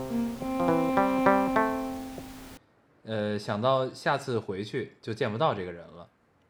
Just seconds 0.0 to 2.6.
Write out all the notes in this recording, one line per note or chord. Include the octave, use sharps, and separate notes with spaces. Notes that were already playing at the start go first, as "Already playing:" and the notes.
Already playing: C3
A#3
C4
F3
E3
G3
G3
A3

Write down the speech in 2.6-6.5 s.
呃，想到下次回去就见不到这个人了，